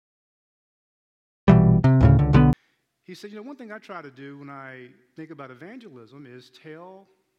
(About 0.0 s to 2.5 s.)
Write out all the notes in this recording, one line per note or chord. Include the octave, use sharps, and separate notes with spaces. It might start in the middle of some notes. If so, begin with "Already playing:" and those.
A#1 B2 E3 G3
C3
D2 A2 C#3
C#2 D3
B1 D3 F#3 B3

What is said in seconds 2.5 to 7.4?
He said, You know, one thing I try to do when I think about evangelism is tell